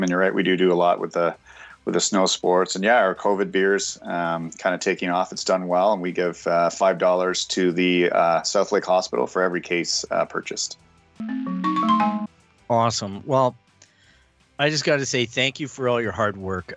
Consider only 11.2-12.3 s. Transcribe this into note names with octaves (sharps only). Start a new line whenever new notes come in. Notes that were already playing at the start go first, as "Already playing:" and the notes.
Already playing: A3
C4
F#3
D#4 C#6
C#6
A3
C6
G#3 G#5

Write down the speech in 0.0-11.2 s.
And you're right, we do do a lot with the with the snow sports. And yeah, our COVID beers um, kind of taking off. It's done well, and we give uh, five dollars to the uh, South Lake Hospital for every case uh, purchased.